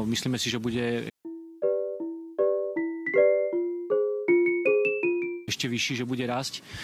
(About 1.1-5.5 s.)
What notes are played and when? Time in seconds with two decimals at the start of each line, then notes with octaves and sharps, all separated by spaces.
1.25 E4
1.62 G4 B4 D5
2.00 E4
2.39 G4 B4 D5
2.76 E4 B6
3.06 B6
3.14 G4 B4 D5 C7
3.53 F4
3.90 G#4 C5
4.28 F4 C#7
4.46 C#7
4.65 G#4 C5 D#7
4.85 E7
5.03 F4 D#7
5.22 D7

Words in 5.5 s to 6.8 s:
ešte vyšší, že bude rásť.